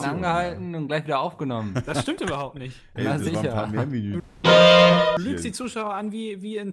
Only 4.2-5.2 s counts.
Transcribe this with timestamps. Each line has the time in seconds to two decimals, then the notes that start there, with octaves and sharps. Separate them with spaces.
4.45 F3 F4 A#4 B4 D#5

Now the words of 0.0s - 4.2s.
Pause. angehalten und gleich wieder aufgenommen. Das stimmt überhaupt nicht. Ey, Na, das sicher. Du